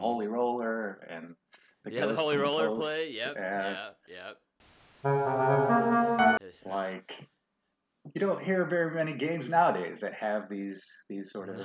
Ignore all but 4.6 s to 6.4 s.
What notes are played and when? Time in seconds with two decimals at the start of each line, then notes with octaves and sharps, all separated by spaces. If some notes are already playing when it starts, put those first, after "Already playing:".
5.05 C#3
5.26 C3
5.38 C3
5.48 C#3
5.69 A#3
5.91 A#3
6.19 A3 F#5